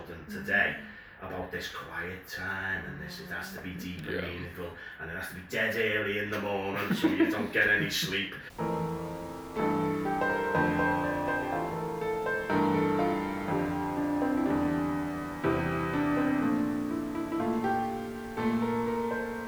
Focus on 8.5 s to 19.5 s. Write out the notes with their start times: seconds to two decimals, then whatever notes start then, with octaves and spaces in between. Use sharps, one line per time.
8.58 F2 E3 A3 A#4
9.56 G2 E3 A3 A4
10.05 G4
10.21 C5
10.29 A#4
10.55 F2 D3 A3 C5
10.79 C5
11.04 D5
11.28 C5
11.42 G4
11.52 A2 E3 A3 F4
11.72 A#4
11.76 A4
12.01 A4
12.26 C5
12.50 G2 E3 A3 A#4
12.74 A4
12.99 F4
13.48 F2 D3 G3
13.97 D4
14.22 C4
14.37 E4
14.46 E2 D3 G3 D4
15.43 E2 C3 G3 E4
15.93 D4
16.17 C4
16.41 A#2 F3 A3 D4
16.91 E4
17.15 E4
17.32 E4
17.40 A#2 A3 F4
17.64 G4
18.37 A#2 A3 A4
18.62 A#4
18.86 A#4
19.11 C5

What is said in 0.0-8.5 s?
than mm-hmm. today, about this quiet time and this it has to be deep and Yeah. meaningful and it has to be dead early in the morning so you don't get any sleep,